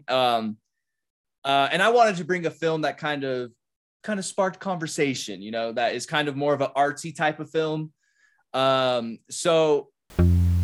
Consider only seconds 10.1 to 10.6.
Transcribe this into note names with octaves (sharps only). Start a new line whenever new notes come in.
F2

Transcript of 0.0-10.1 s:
Um, uh, and I wanted to bring a film that kind of kind of sparked conversation, you know, that is kind of more of an artsy type of film. Um, so